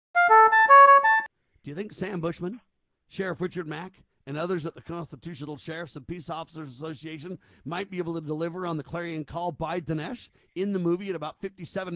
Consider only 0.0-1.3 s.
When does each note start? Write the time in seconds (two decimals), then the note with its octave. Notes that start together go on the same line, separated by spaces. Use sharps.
0.16 F5
0.30 A4
0.52 A5
0.69 C#5
0.87 C#5
1.04 A5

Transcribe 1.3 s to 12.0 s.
Do you think Sam Bushman, Sheriff Richard Mack, and others at the Constitutional Sheriffs and Peace Officers Association might be able to deliver on the clarion call by Dinesh in the movie at about 57